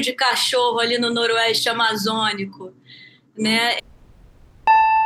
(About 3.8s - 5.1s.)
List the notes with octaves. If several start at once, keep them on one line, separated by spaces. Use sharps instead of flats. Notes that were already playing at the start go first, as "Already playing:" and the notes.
A5